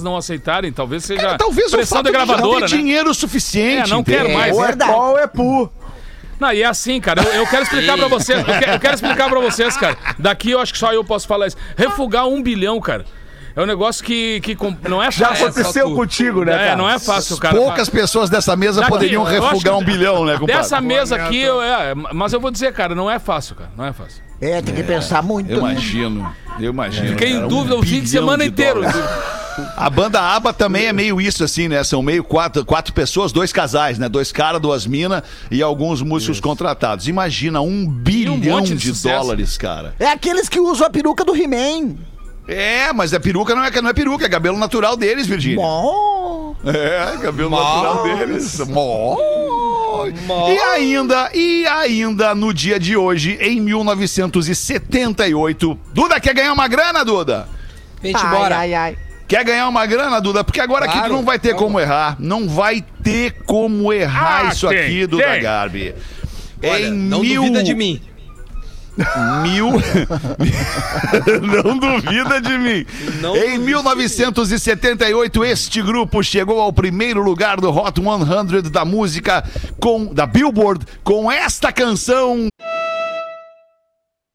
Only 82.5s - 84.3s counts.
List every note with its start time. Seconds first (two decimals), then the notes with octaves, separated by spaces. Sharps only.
82.63 E5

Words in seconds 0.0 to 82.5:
não aceitarem. Talvez seja Cara, talvez o pressão da gravadora, ter né? dinheiro suficiente. É, não quer entende? mais. Ou é verdade. qual é pu. Não, e é assim, cara. Eu, eu quero explicar pra vocês. Eu quero, eu quero explicar pra vocês, cara. Daqui eu acho que só eu posso falar isso. Refugar um bilhão, cara. É um negócio que, que com- não é Já fácil. aconteceu só tu. contigo, né, É, cara? não é fácil, cara. Poucas pessoas dessa mesa Daqui, poderiam refugar um bilhão, né, compadre? Dessa mesa aqui, eu, é, mas eu vou dizer, cara, não é fácil, cara. Não é fácil. É, tem que pensar muito. Eu né? imagino, eu imagino. Fiquei cara, em um dúvida o fim de semana inteiro. dólares. A banda ABBA também é meio isso, assim, né? São meio quatro, quatro pessoas, dois casais, né? Dois caras, duas minas e alguns músicos contratados. Imagina um bilhão monte de de, dólares, cara. É aqueles que usam a peruca do He-Man. É, mas a peruca não é, não é peruca, é cabelo natural deles, Virgínia. Bom. É, cabelo Mó. natural deles. Mó. E ainda, e ainda no dia de hoje, em 1978, Duda quer ganhar uma grana, Duda? Vem te Ai, ai, ai. Quer ganhar uma grana, Duda? Porque agora aqui tu Claro, não vai ter como errar. Não vai ter como errar Ah, isso tem, aqui, Duda tem. Garbi. Olha, em não mil... duvida de mim. Mil. Não duvida de mim. Não em 1978, este grupo chegou ao primeiro lugar do Hot 100 da música com da Billboard com esta canção